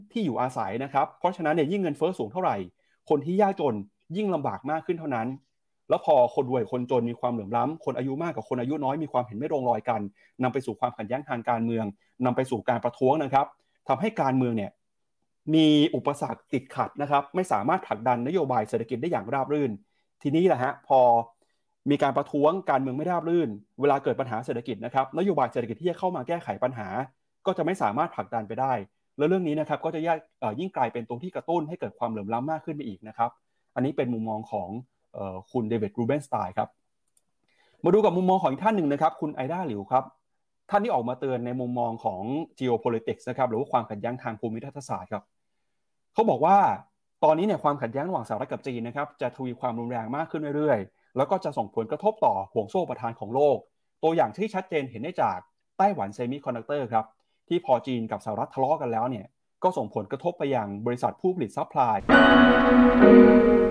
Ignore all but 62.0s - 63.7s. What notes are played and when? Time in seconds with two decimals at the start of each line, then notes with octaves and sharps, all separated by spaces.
62.09 A#1 B3 C#4 F#6
63.00 F#3 G#3 A#3